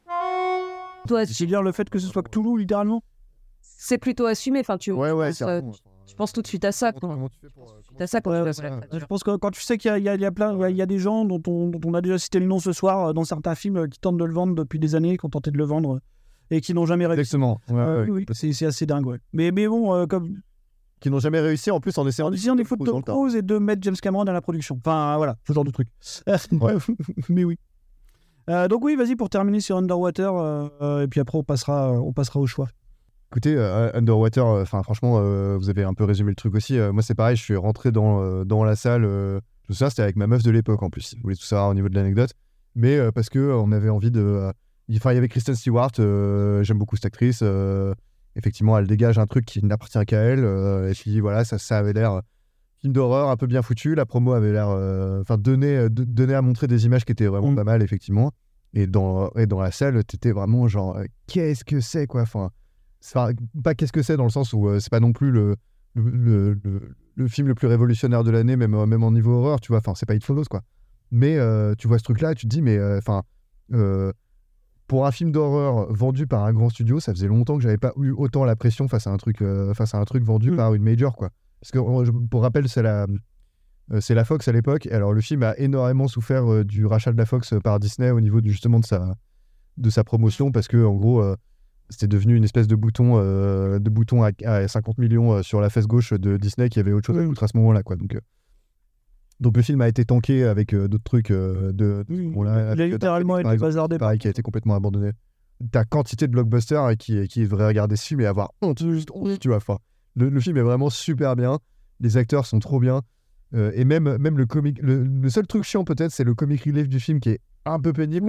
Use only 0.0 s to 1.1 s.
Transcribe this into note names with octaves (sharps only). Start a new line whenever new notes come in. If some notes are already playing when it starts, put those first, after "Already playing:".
F4
F#4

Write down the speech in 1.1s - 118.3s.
Toi, C'est dire le fait que ce soit Cthulhu, littéralement? C'est plutôt assumé enfin tu Ouais, ouais, tu, euh, tu- tu penses tout de suite à ça quoi. T'as ça quand tu vois la Je pense que quand tu sais qu'il y, a- y y plein, il y a des gens dont on, dont on a déjà cité le nom ce soir euh, dans certains films euh, qui tentent de le vendre depuis des années, qui ont tenté de le vendre euh, et qui n'ont jamais réussi. Exactement. Ouais, Euh, ouais. oui, oui, c'est assez dingue. Ouais. Mais, mais bon, euh, comme Qui n'ont jamais réussi en plus en essayant. en essayant des photos de Tom Cruise et de mettre James Cameron à la production. Enfin voilà, ce genre de truc. mais oui. Euh, donc oui, vas-y pour terminer sur Underwater euh, euh, et puis après on passera, euh, on passera au choix. Écoutez, euh, Underwater, euh, enfin franchement, euh, vous avez un peu résumé le truc aussi. Euh, moi, c'est pareil, je suis rentré dans, euh, dans la salle. euh, me souviens, c'était avec ma meuf de l'époque en plus. Vous voulez tout savoir au niveau de l'anecdote. Mais euh, parce que euh, on avait envie de. euh, il- Enfin, il y avait Kristen Stewart. euh, J'aime beaucoup cette actrice. euh, effectivement, elle dégage un truc qui n'appartient qu'à elle. euh, et puis voilà, ça, ça avait l'air euh, film d'horreur un peu bien foutu. La promo avait l'air, euh, enfin, donner, de- donner à montrer des images qui étaient vraiment pas mal, effectivement. Et dans, et dans la salle, t'étais vraiment genre, euh, qu'est-ce que c'est quoi Enfin, pas- pas qu'est-ce que c'est dans le sens où euh, c'est pas non plus le, le, le- le- le film le plus révolutionnaire de l'année, même, euh, même en niveau horreur, tu vois. Enfin, c'est pas It Follows, quoi. Mais euh, tu vois ce truc-là, tu te dis, mais enfin, euh, pour un film d'horreur vendu par un grand studio, ça faisait longtemps que j'avais pas eu autant la pression face à un truc, face à un truc vendu par une major, quoi. Parce que pour rappel, c'est la, c'est la Fox à l'époque. Et Alors le film a énormément souffert du rachat de la Fox par Disney au niveau du, justement de sa, de sa promotion, parce que en gros, c'était devenu une espèce de bouton, euh, de bouton à, à 50 millions euh, sur la fesse gauche de Disney qui avait autre chose à foutre à ce moment-là. Quoi. Donc, euh, donc le film a été tanké avec euh, d'autres trucs euh, de, il a littéralement été bazardé. Pareil, qui a été complètement abandonné. T'as quantité de blockbusters euh, qui, qui devraient regarder ce film et avoir honte, juste honte, tu vois. Enfin, le, le film est vraiment super bien. Les acteurs sont trop bien. Euh, et même, même le comic, le, le seul truc chiant peut-être, c'est le comic relief du film qui est un peu pénible.